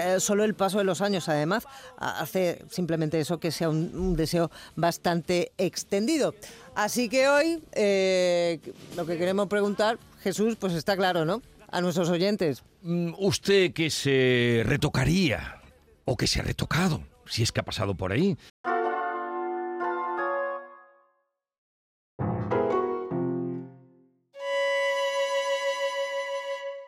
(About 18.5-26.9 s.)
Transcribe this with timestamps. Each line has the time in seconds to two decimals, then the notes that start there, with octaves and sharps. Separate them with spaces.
18.64 B3 F4 F#4 A4
18.84 D4 F4 F#5
19.80 F4 B4 A5
20.17 C#5 G#5 D#6
22.19 E1 A#1 G#2
22.50 B3 E4 G4 G#4 A#4 C5
22.70 F#4 A#4 C#6
23.11 C3 F3
24.39 C#5 B5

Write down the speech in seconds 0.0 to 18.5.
Eh, solo el paso de los años, además, hace simplemente eso que sea un, deseo bastante extendido. Así que hoy eh, lo que queremos preguntar, Jesús, pues está claro, ¿no? A nuestros oyentes. Mm, ¿Usted que se retocaría o que se ha retocado? Si es que ha pasado por ahí.